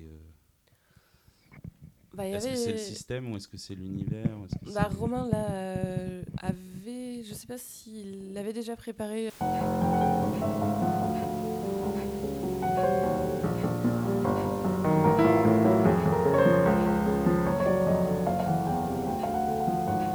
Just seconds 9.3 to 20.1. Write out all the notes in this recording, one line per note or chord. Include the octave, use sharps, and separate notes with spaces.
F1 F#5
F1 F#5
F2 G5
F#5
C#3 G5
G#1
G#1 E5
G#2 F5
F3 F#5
D2 F5
D2
D3
G3
C#2
C#2
C#3
F#3
E1 F#5
C#5
G3 C5
D#2
D3
A#1
A#1
A#2
G3
G1
G1
F#2
D#3
A1 A#4
E4
A1 F4
A2 E4
F#3 E4
F2 G#4
F2
A#4
C#3
C#5
C5
F3
C#2
C#2
C#3
F3
F#1 C#5
C#5
F#3 D5
F2 D#5
D3
F#1 F5
F5
E3 F#5
E2 G5
C3
D2 G5
D2 F5
F#5
D3
F#5
F3
G#1 F#5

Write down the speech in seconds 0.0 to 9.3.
Bah, il y Est-ce que avait- c'est le système ou est-ce que c'est l'univers ou est-ce que Bah, c'est- Romain là, euh, avait, je sais pas s'il avait déjà préparé